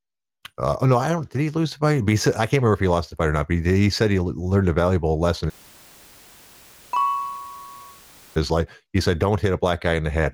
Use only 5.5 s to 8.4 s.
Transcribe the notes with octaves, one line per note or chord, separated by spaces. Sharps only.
B5 C#6